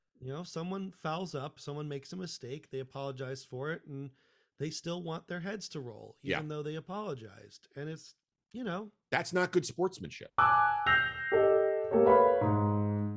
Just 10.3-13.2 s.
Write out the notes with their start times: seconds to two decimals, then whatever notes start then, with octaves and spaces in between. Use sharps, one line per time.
10.38 G#5 A5 D6 E6 F#6
10.86 E6 G6 A#6 C7 F7
11.32 G4 A4 D#5
11.91 A#3 G4 A4 A#4 C#5
12.06 B4 C#5 F5 B5
12.41 G#2